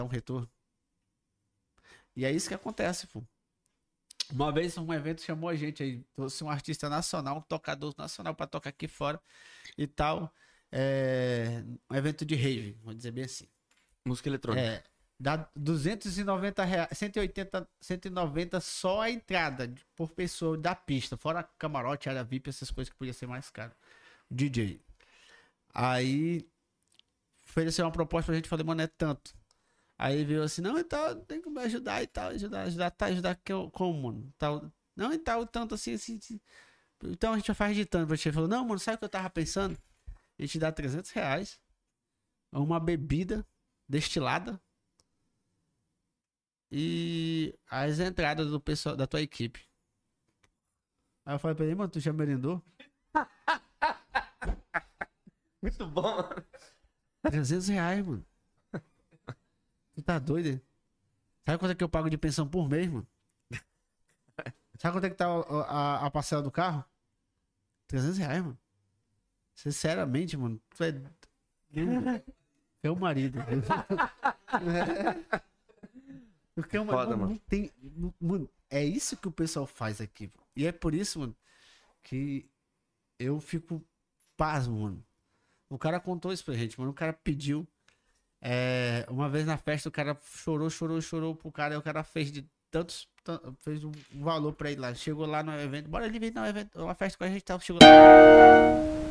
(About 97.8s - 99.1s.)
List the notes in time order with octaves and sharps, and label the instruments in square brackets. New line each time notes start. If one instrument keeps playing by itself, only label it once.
[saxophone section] A#2 A#3 F#5 [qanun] D#4 G5